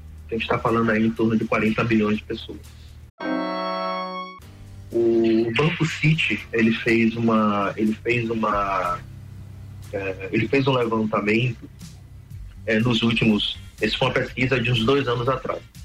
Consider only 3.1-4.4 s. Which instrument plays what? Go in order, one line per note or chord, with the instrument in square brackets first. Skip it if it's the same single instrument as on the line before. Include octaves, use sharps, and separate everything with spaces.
[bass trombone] F#3 [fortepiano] C4 D#4 [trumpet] E5 [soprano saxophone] C#6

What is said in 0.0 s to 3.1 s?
a gente está falando aí em torno de 40 bilhões de pessoas.